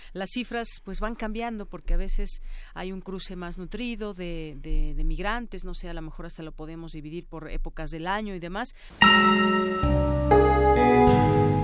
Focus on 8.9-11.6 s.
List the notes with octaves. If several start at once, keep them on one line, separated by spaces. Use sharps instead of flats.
F#3 G#3 A#5 E6
C2 D4
G#4
B2 B3
G1 A2 D#3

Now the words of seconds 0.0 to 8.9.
las cifras pues van cambiando porque a veces hay un cruce más nutrido de, de, migrantes no sé a lo mejor hasta lo podemos dividir por épocas del año y demás